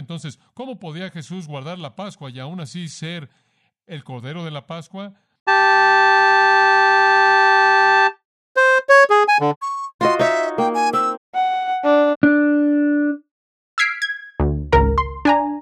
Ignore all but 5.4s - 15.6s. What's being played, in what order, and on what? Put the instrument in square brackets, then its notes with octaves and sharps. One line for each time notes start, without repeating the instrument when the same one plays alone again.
[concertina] G4 A5
[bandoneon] C5
C#5
G#4
G#5
D3
[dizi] C#6
[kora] F4 F#4 D#5 [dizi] C6
[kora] D#4 C#5 [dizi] E5
[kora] A#3 [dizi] G5
[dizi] G#5
[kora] C4 [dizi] E6
[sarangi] F#5
D4
[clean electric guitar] D4
[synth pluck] E6 F6 G#6 B6 C7 D7
G#6
D2
G#1 C#2 A#4 A#5
C6
D4 G#5 A#5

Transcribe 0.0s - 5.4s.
Entonces, ¿cómo podía Jesús guardar la Pascua y aún así ser el Cordero de la Pascua?